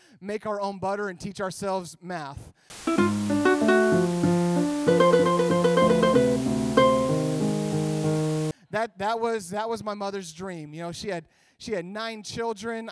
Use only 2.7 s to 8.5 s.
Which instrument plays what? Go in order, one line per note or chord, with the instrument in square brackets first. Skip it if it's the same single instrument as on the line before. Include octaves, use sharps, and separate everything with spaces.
[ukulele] E4
[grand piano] G#2 [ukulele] F4
[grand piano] D4
[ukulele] F#4
[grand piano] A3
[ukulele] F#4
[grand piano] F3
F3
D4
[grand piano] F3 [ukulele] B4
[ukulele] C5
B4
[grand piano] F3
[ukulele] C5
B4
[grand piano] F3 [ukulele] C5
[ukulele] B4
[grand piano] D2 [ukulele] C5
[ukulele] B4
C5
[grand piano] C3 [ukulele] B4
[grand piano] D2
[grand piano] C3 [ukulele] C5
[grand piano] D#3
G#3
D#3
D#3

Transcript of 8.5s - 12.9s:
That that was that was my mother's dream. You know, she had she had nine children.